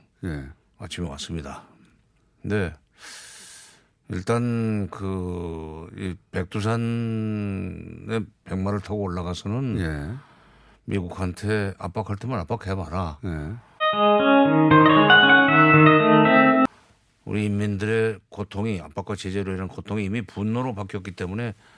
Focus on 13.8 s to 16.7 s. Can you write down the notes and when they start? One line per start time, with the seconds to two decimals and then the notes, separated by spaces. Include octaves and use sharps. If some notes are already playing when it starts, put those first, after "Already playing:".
Already playing: D#5
13.93 G#3
14.20 C#4
14.45 D#3
14.71 D#3 C5
14.86 D#5
14.89 C#5
14.96 G#3
15.10 F#5
15.23 C#4
15.29 F#5
15.48 D#3 E5
15.74 D#3
15.86 D#5
16.00 A3
16.25 C4 E5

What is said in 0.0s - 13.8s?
예. 아침에 왔습니다. 네. 일단 그, 이 백두산에 백마를 타고 올라가서는 예. 미국한테 압박할 때만 압박해봐라.